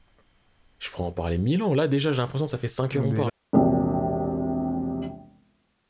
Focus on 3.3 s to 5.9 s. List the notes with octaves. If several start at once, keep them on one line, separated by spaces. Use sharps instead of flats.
E1 A#1 C3